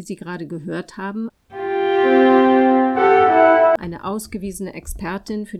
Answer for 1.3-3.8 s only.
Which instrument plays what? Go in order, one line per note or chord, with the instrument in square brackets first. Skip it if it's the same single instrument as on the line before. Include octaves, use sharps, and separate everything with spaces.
[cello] F4 G4
[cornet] C4
[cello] G4 A4 [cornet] F#5
[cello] E4